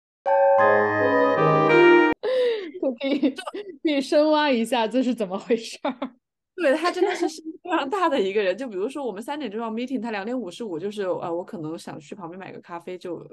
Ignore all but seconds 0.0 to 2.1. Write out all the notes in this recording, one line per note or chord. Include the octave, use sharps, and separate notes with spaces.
C#5 G5 A5
G#2 D#5 C6 G#6 A6
C#4 B4
D#3 G#3 G4
D#4 F4 A#4 F6 D7